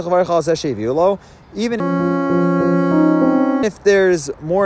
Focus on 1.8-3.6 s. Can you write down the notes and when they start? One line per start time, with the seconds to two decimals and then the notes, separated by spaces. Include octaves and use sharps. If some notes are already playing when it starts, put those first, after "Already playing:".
Already playing: F3 C#4
1.99 F4
2.30 F3
2.60 F3
2.91 D#4
3.21 C4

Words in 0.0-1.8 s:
Even